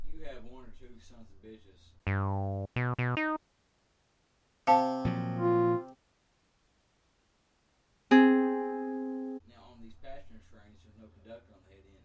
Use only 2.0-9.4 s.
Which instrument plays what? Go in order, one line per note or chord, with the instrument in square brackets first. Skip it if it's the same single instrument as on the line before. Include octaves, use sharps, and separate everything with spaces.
[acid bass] G2
B2
B2
D#4
[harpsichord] C3 [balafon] F5 A5
[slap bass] A#2 F3 F#3
[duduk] F4
[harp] C4 G#4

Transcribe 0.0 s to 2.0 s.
You have one or two sons of bitches.